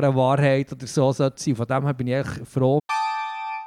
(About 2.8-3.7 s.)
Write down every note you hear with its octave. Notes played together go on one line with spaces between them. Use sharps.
G5 A5 D6 D#6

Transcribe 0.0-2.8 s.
eine Wahrheit oder so sollte sein. Von dem her bin ich echt froh